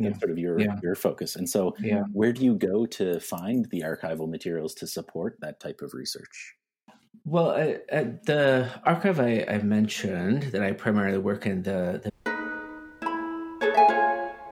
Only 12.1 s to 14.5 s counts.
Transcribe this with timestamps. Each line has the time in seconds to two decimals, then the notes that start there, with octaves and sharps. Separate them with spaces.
12.26 D#4 B4
13.02 E4 B5
13.61 G#4 A4 B4 C#5
13.74 E5 G#5
13.88 F4 C#5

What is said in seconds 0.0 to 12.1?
Yeah. That's sort of your yeah. your focus. And so, yeah. where do you go to find the archival materials to support that type of research? Well, uh, uh, the archive I, I, mentioned that I primarily work in the the